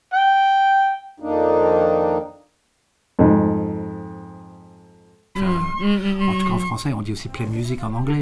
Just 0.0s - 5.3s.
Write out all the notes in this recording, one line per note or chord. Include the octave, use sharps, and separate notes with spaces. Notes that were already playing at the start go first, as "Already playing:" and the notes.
G5
F2 D#3 A#3 D4 D#4
F2 G#2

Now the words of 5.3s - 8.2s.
En tout cas en français, on dit aussi play music en anglais.